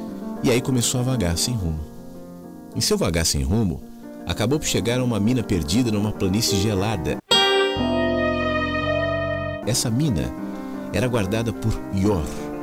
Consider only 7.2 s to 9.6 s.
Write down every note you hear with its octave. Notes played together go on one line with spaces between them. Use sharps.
G2 A#3 G4 A#4 C5
F1 D3 F3 B3 E4 D#5
G2
F#1 G3 E5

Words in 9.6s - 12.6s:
Essa mina era guardada por Yor,